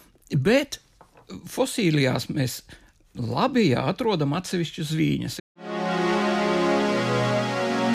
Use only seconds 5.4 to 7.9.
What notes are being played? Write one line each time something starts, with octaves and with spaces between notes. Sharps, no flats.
F3 G#3 C#4 F#4
F3 G#3 C#4
B2 G#3 C#4
F#3 A#3 C#4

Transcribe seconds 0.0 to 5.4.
bet fosīlijās mēs labi jā, atrodam atsevišķas vīņas.